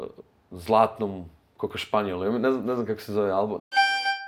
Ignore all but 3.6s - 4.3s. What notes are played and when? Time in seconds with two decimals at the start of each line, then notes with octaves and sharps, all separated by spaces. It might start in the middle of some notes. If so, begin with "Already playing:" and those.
3.74 G5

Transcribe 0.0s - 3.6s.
zlatnom Coco Španjolu. Ne znam, ne znam kako se zove album.